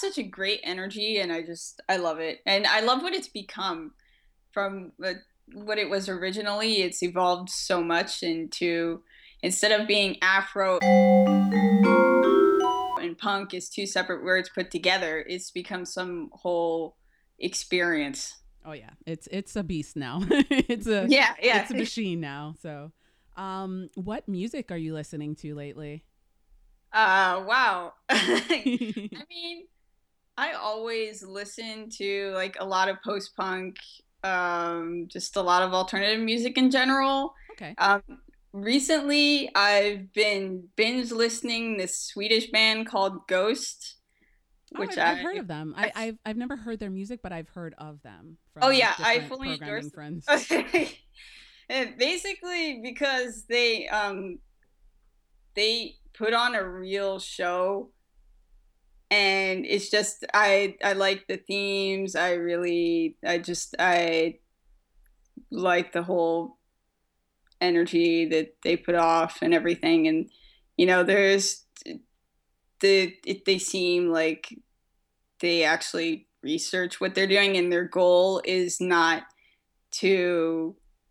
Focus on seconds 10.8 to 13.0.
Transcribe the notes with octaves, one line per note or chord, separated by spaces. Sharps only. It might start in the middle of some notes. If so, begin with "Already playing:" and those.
G3 C5 F#5
G3 D4
G3 G#3 A#4
A#3 C4 F4 C5 A#5 C#6
E4 F4 G4
F#5 B5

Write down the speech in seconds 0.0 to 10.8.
such a great energy, and I just I love it, and I love what it's become from what what it was originally. It's evolved so much into instead of being Afro